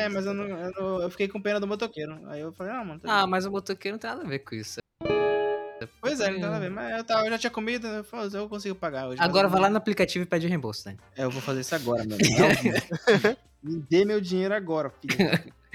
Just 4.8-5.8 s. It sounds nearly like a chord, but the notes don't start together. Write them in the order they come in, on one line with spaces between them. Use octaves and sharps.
E4 D5 G#4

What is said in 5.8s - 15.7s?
é Pois é, não tem nada a ver. Mas eu, tava, eu já tinha comido, eu, falei, eu consigo pagar hoje. Agora vai lá no aplicativo e pede o reembolso, né? É, eu vou fazer isso agora, meu. Me dê meu dinheiro agora, filho.